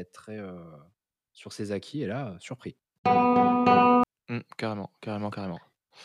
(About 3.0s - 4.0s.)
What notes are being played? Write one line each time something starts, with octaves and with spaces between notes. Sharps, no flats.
B3
B3
B3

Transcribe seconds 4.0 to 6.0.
Mmh, carrément, carrément, carrément.